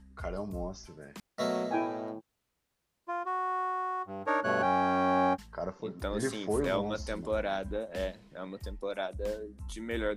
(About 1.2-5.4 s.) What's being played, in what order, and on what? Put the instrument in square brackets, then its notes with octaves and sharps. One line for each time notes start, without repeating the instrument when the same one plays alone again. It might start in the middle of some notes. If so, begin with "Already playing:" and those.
[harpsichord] B2 A3 A#3 [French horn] F#3
[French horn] A2 [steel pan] E4 G5 G#5
[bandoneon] F4
F#4
G2
D4 D#4 A#4 C#5
G2 B2 A3 C#5 F#6
F#2 C#4 G5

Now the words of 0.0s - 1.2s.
O cara é um monstro, velho.